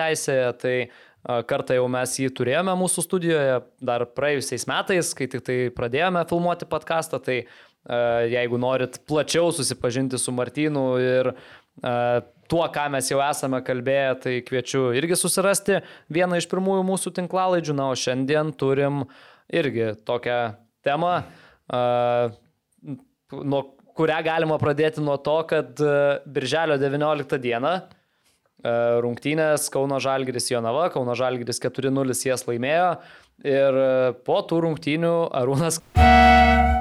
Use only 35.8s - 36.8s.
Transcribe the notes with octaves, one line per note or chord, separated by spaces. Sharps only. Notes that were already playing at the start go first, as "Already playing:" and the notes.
C#2 A#3 E5 F#5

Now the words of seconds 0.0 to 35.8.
teisėje, tai e, kartą jau mes jį turėjome mūsų studijoje, dar praėjusiais metais, kai tik tai pradėjome filmuoti podcastą, tai e, jeigu norit plačiau susipažinti su Martinu ir e, tuo, ką mes jau esame kalbėję, tai kviečiu irgi susirasti vieną iš pirmųjų mūsų tinklalaidžių, na, o šiandien turim irgi tokią temą. e, nuo kurią galima pradėti nuo to, kad e, Birželio 19 dieną e, rungtynės Kauno Žalgiris Jonava, Kauno Žalgiris 4-0 jas laimėjo ir e, po tų rungtynių Arūnas